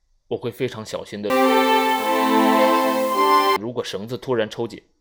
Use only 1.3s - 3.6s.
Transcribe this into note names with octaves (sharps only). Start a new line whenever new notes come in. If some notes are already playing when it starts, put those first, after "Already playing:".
Already playing: C4 G4
A4
A3 C4 E4 A4
C5
D4 G4 C6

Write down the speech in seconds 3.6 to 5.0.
如果绳子突然抽紧，